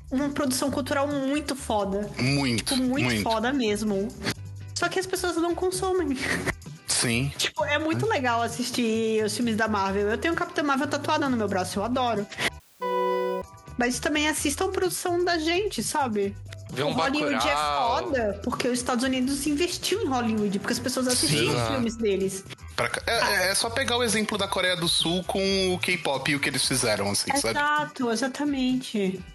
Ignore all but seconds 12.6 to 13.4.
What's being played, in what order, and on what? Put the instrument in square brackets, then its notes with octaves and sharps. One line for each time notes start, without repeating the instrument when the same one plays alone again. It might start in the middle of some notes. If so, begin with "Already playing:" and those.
[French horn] F#3 [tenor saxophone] B4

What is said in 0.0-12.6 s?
uma produção cultural muito foda. Muito, Tipo, muito, muito. foda mesmo. Só que as pessoas não consomem. Sim. Tipo, é muito legal assistir os filmes da Marvel. Eu tenho o Capitão Marvel tatuada no meu braço, eu adoro.